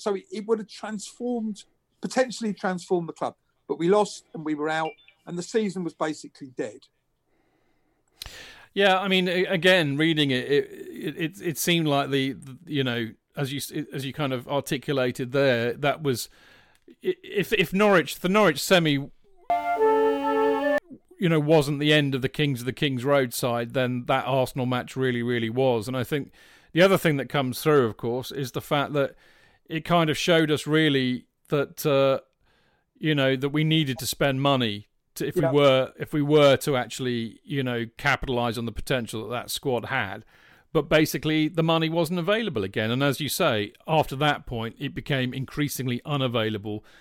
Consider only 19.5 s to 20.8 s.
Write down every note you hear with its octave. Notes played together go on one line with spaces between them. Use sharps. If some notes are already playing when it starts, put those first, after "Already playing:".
Already playing: D4 F5
C#4 A4
A4
D5